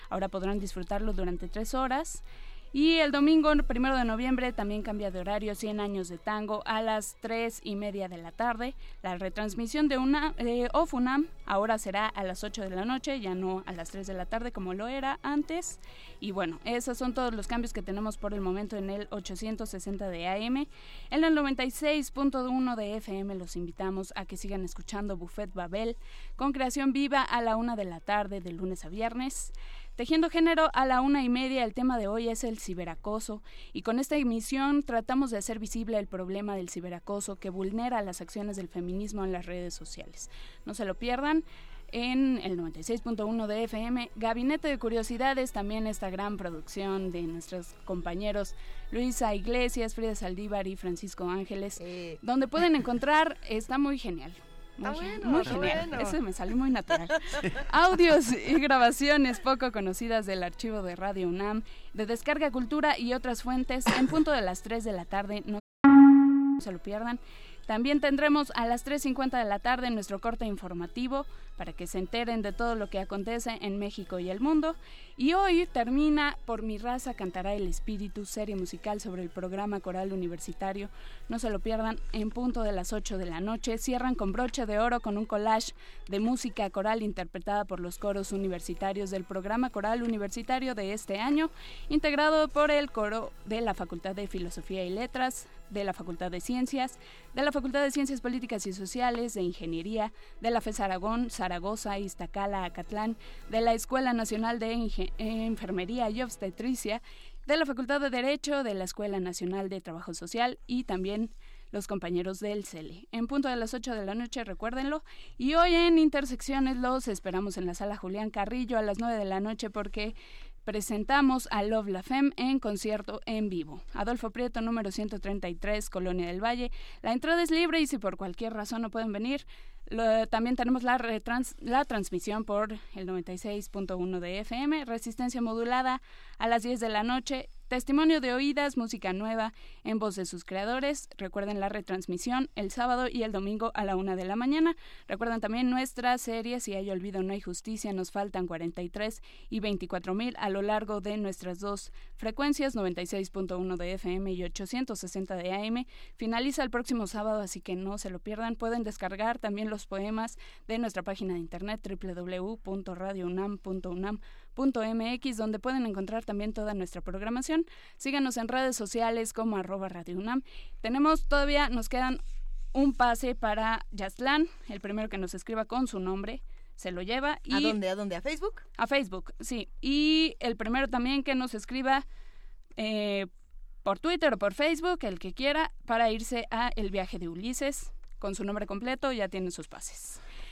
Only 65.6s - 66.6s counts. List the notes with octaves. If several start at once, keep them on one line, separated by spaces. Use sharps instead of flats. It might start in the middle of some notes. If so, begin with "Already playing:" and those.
C#4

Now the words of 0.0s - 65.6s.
Ahora podrán disfrutarlo durante tres horas. Y el domingo, primero de noviembre, también cambia de horario 100 años de tango a las 3 y media de la tarde. La retransmisión de una eh, OFUNAM ahora será a las 8 de la noche, ya no a las 3 de la tarde como lo era antes. Y bueno, esos son todos los cambios que tenemos por el momento en el 860 de AM. En el 96.1 de FM los invitamos a que sigan escuchando Buffet Babel con creación viva a la 1 de la tarde de lunes a viernes. Tejiendo Género a la una y media, el tema de hoy es el ciberacoso. Y con esta emisión tratamos de hacer visible el problema del ciberacoso que vulnera las acciones del feminismo en las redes sociales. No se lo pierdan en el 96.1 de FM, Gabinete de Curiosidades, también esta gran producción de nuestros compañeros Luisa Iglesias, Frida Saldívar y Francisco Ángeles, donde pueden encontrar, está muy genial, muy, genial. Eso me salió muy natural. Audios y grabaciones poco conocidas del archivo de Radio UNAM, de Descarga Cultura y otras fuentes en punto de las 3 de la tarde, no